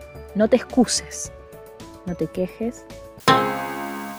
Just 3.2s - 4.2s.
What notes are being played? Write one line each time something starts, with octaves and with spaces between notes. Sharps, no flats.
C#2 C4 G#4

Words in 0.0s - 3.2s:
No te excuses. No te quejes,